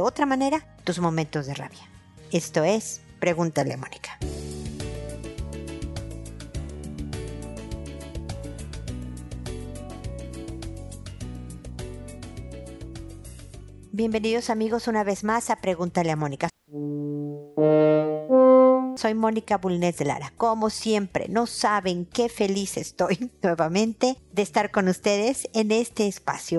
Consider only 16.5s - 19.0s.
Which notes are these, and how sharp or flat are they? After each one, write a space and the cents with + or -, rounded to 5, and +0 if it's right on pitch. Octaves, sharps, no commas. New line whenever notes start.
D3 -10
D#3 -25
C4 -20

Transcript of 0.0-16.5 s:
otra manera tus momentos de rabia. Esto es Pregúntale a Mónica. Bienvenidos amigos una vez más a Pregúntale a Mónica.